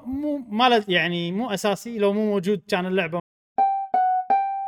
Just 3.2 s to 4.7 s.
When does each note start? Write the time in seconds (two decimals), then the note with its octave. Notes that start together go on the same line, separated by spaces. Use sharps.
3.58 G5
3.94 F#5
4.30 G5